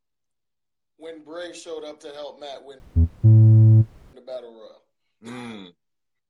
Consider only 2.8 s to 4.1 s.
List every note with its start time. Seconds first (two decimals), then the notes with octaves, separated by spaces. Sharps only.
2.96 E2
3.23 A2